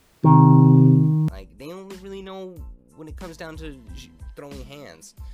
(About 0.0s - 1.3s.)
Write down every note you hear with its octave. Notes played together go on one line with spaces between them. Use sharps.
C3 D#3